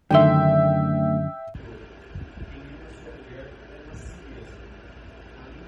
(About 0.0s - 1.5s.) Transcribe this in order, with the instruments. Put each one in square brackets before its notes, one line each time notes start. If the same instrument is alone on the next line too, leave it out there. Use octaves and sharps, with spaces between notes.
[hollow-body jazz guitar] F#2 D3 C6 [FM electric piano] D#3 A3 D4 [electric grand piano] E5 G5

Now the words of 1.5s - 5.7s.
corpo. Quem ama sua mulher ama a si mesmo. Além